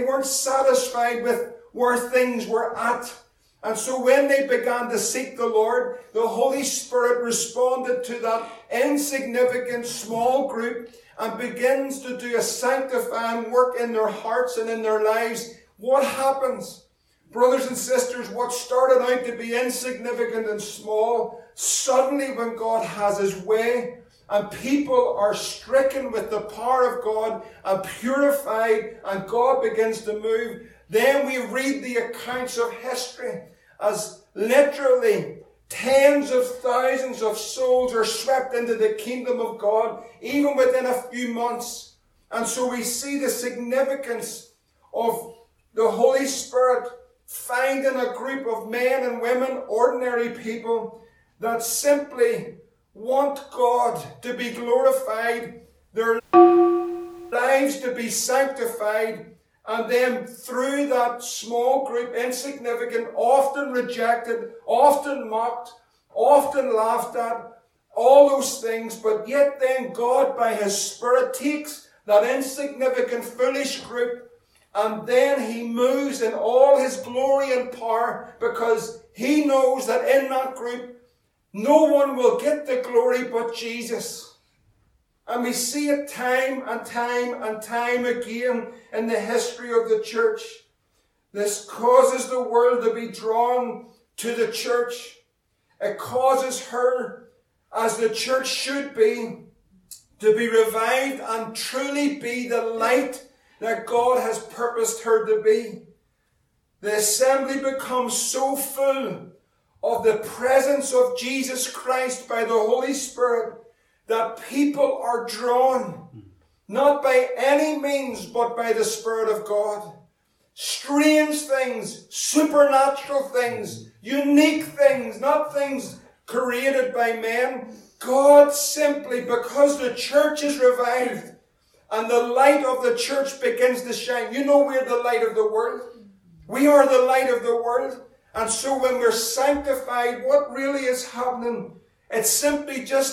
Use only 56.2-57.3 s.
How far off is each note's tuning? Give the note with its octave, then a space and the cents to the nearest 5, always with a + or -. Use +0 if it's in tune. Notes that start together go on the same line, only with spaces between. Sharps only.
F4 -20 F#5 -35